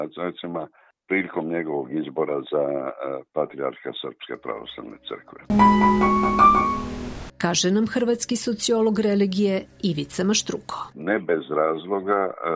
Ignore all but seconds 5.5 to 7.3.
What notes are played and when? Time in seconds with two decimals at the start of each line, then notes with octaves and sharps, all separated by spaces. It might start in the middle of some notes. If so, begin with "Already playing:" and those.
Already playing: B2 G#3
5.59 B5
5.81 B5
6.01 C#6
6.23 C#6
6.39 D6
6.55 C#6